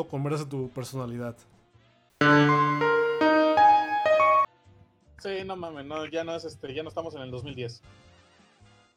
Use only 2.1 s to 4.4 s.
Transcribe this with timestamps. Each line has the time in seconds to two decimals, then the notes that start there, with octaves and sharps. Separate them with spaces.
2.21 D3
2.49 C6
2.81 A#4
3.21 D#4
3.57 G#5
4.06 D#5
4.20 C#6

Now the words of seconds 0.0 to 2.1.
lo conviertas a tu personalidad.